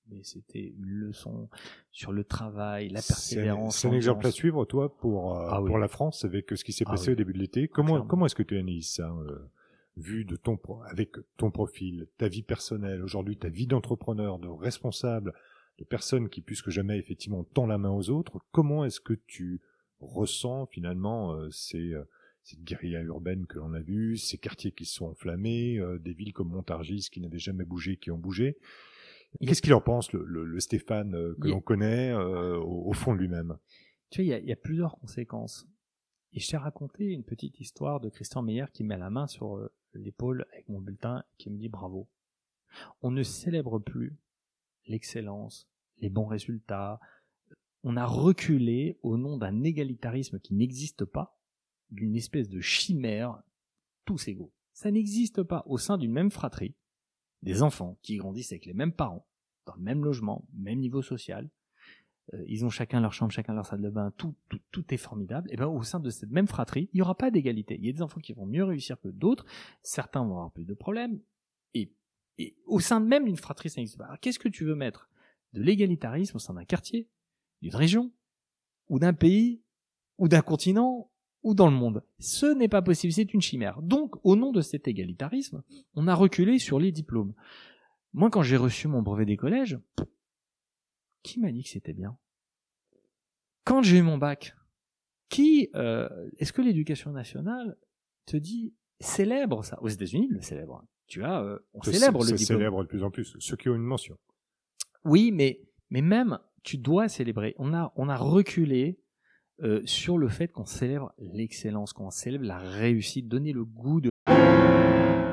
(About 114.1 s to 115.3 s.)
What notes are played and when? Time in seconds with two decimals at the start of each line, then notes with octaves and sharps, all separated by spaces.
114.27 D#2 A2 E3 F3 C4 C#4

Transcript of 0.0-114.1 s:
Mais c'était une leçon sur le travail, la persévérance. c'est un exemple à suivre, toi, pour, euh, Ah oui. pour la France, avec ce qui s'est Ah passé oui. au début de l'été. Comment, Clairement. comment est-ce que tu analyses ça, euh, vu de ton, avec ton profil, ta vie personnelle, aujourd'hui ta vie d'entrepreneur, de responsable, de personne qui plus que jamais effectivement tend la main aux autres, comment est-ce que tu ressens finalement euh, ces, euh, cette guérilla urbaine que l'on a vue, ces quartiers qui se sont enflammés, euh, des villes comme Montargis qui n'avaient jamais bougé, qui ont bougé? Qu'est-ce qu'il en pense, le, le- le Stéphane euh, que l'on connaît euh, au, au fond de lui-même? Tu vois, il y a, il y a plusieurs conséquences. Et je t'ai raconté une petite histoire de Christian Meyer qui met la main sur euh, l'épaule avec mon bulletin et qui me dit bravo. On ne célèbre plus l'excellence, les bons résultats. On a reculé au nom d'un égalitarisme qui n'existe pas, d'une espèce de chimère, tous égaux. Ça n'existe pas au sein d'une même fratrie, des enfants qui grandissent avec les mêmes parents, dans le même logement, même niveau social, euh, ils ont chacun leur chambre, chacun leur salle de bain, tout, tout, tout est formidable. Et ben au sein de cette même fratrie, il n'y aura pas d'égalité. Il y a des enfants qui vont mieux réussir que d'autres, certains vont avoir plus de problèmes. Et, au sein de même d'une fratrie, ça n'existe pas. Qu'est-ce que tu veux mettre? De l'égalitarisme au sein d'un quartier, d'une région, ou d'un pays, ou d'un continent, ou dans le monde? Ce n'est pas possible, c'est une chimère. Donc, au nom de cet égalitarisme, on a reculé sur les diplômes. Moi, quand j'ai reçu mon brevet des collèges, qui m'a dit que c'était bien? Quand j'ai eu mon bac, qui euh, est-ce que l'éducation nationale te dit célèbre ça Aux États-Unis, ils le célèbre. Tu as, euh, on célèbre le diplôme. célèbre de plus en plus ceux qui ont une mention. Oui, mais mais même tu dois célébrer. On a on a reculé euh, sur le fait qu'on célèbre l'excellence, qu'on célèbre la réussite, donner le goût de